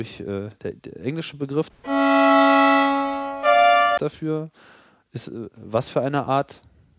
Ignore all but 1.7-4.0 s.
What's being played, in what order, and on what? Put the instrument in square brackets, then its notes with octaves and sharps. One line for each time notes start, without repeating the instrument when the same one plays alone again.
[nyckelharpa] C#4 [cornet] E5
[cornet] D5 [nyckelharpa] F5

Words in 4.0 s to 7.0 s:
dafür. Ist äh, was für eine Art